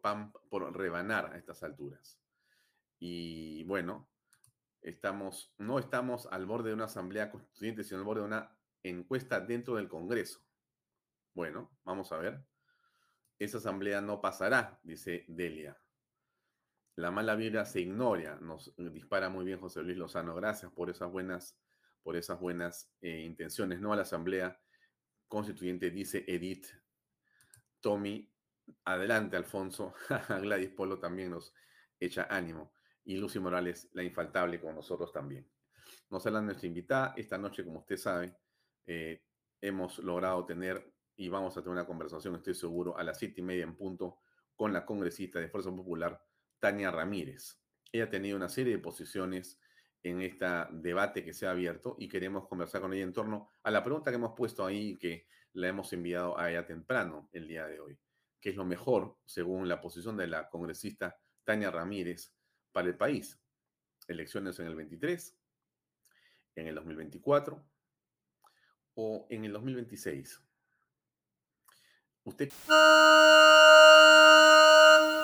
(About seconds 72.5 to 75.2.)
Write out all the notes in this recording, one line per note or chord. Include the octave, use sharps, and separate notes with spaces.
D#4 F6 F#6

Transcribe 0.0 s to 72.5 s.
pan por rebanar a estas alturas. Y bueno, estamos, no estamos al borde de una asamblea constituyente, sino al borde de una encuesta dentro del Congreso. Bueno, vamos a ver esa asamblea no pasará, dice Delia. La mala vibra se ignora, nos dispara muy bien José Luis Lozano. Gracias por esas buenas, por esas buenas eh, intenciones. No a la asamblea constituyente, dice Edith. Tommy, adelante, Alfonso. Gladys Polo también nos echa ánimo. Y Lucy Morales, la infaltable, con nosotros también. Nos habla nuestra invitada. Esta noche, como usted sabe, eh, hemos logrado tener y vamos a tener una conversación, estoy seguro, a las siete y media en punto con la congresista de Fuerza Popular, Tania Ramírez. Ella ha tenido una serie de posiciones en este debate que se ha abierto y queremos conversar con ella en torno a la pregunta que hemos puesto ahí y que la hemos enviado a ella temprano el día de hoy. ¿Qué es lo mejor, según la posición de la congresista Tania Ramírez, para el país? Elecciones en el 23, en el 2024 o en el 2026. ¿Usted